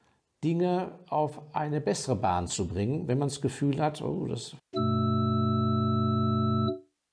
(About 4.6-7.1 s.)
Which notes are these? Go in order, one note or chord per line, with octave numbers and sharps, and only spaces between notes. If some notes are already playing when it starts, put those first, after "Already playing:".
G2 B2 A3 E6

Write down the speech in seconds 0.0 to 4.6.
Dinge auf eine bessere Bahn zu bringen, wenn man das Gefühl hat, oh, das ist